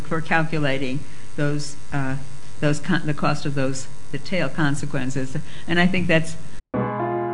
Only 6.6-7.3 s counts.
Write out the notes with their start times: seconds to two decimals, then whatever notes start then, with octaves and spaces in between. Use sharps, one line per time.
6.74 B2 G#3 B3
6.99 F4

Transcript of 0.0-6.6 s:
for calculating those uh, those con- the cost of those the tail consequences, and I think that's